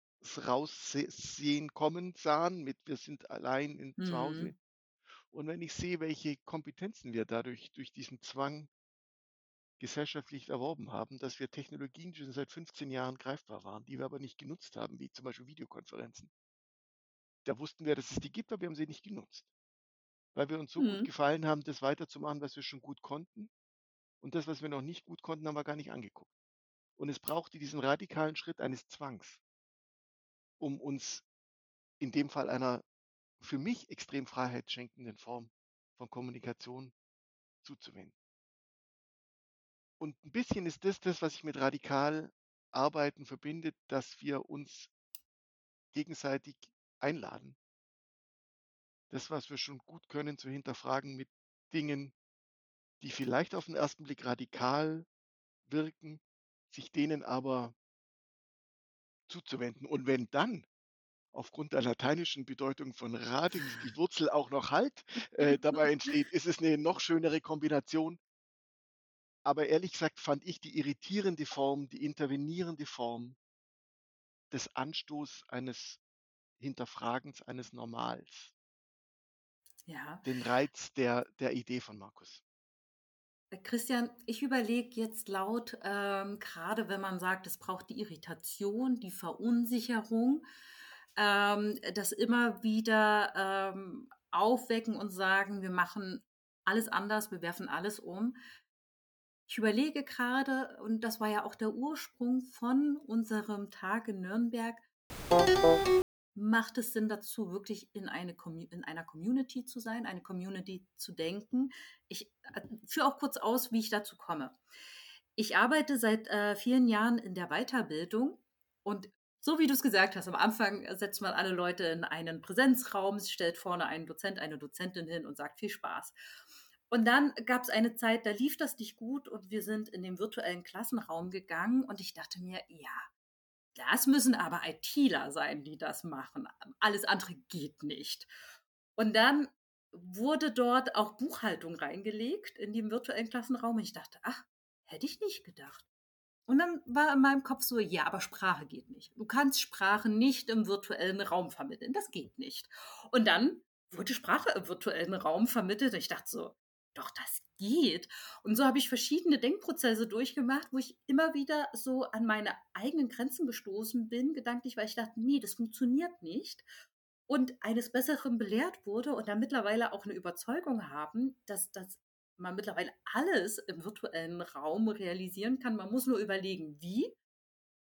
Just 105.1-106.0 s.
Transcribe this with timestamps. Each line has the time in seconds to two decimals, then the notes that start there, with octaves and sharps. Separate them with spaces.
105.31 F3 G#4
105.39 G4
105.47 F#4
105.56 G4
105.63 E3
105.85 F#4